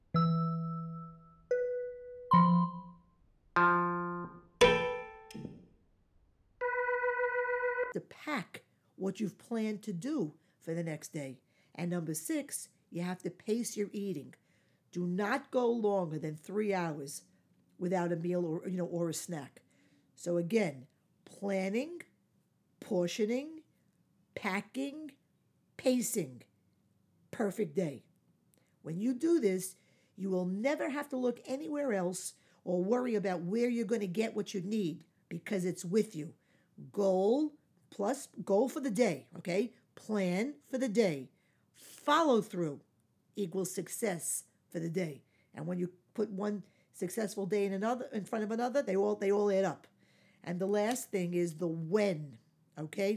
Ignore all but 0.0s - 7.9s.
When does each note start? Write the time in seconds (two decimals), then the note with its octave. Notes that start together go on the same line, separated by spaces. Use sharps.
0.14 E3 E6
1.51 B4
2.31 F3 B5 C6
3.56 F3
4.61 A4 B4 G5
6.61 B4